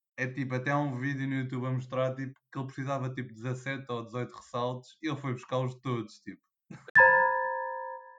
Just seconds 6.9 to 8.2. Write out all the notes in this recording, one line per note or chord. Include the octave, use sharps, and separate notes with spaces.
C5 A#5 B5 G#6 A6